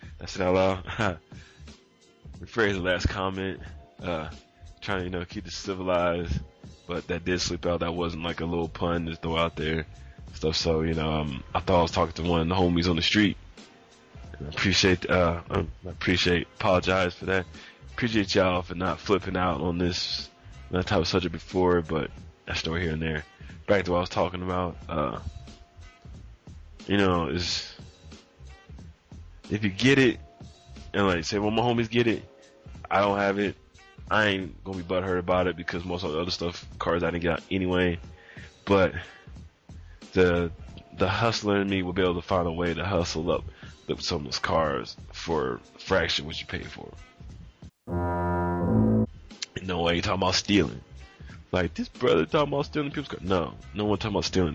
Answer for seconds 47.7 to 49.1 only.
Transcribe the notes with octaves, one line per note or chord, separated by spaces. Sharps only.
F2
A1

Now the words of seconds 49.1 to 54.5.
No you talking about stealing. Like this brother talking about stealing people's cars. No, no one talking about stealing.